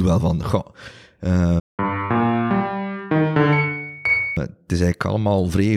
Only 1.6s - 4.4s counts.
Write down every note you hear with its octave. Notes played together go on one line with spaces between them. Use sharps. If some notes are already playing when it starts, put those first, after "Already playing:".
G2
A#2
G3
D#3
D3
C#7
C#7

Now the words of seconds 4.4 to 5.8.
het is eigenlijk allemaal vrij